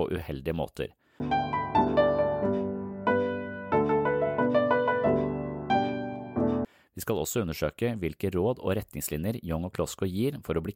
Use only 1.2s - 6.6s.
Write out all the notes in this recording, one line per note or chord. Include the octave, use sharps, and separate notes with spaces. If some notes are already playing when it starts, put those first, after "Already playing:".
Already playing: D2 D3 B3
G5
B5
D2 D3 G3 B3 E4 A5
D5
D5
G2 G3 B3
G2 G3 B3 B4
D2 D3 A3 A4
A4
B4
E5
B2 B3 D4 B4
D5
B4
B4
D2 D3 G3 B3 D4 E5
B2 G3 D4 G5
E2 B2 A3 D4